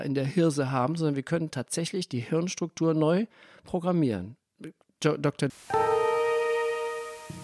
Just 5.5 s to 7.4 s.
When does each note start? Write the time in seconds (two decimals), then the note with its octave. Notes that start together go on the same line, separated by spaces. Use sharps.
5.70 A4 A#4 D#5 G5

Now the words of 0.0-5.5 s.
in der Hirse haben, sondern wir können tatsächlich die Hirnstruktur neu programmieren. Dr.